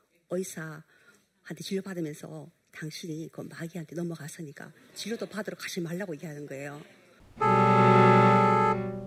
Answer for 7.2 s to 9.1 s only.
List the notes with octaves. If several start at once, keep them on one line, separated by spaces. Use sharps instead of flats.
B2 F#3 G3 G#4 A4